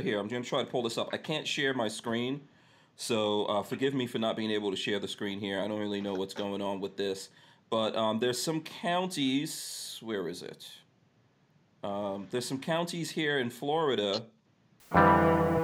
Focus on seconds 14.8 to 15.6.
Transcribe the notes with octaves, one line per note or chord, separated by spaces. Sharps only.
F2 D3 E3 G3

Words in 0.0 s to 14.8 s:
Here, I'm going to try to pull this up. I can't share my screen, so uh, forgive me for not being able to share the screen here. I don't really know what's going on with this, but um, there's some counties. Where is it? Um, there's some counties here in Florida